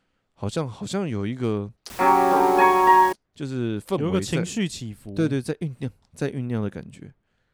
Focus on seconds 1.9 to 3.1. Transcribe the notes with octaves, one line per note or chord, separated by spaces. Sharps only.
F#3 C#4 G4
D3 F#3 G3
C#5 G#5 A#5 C#6
A#5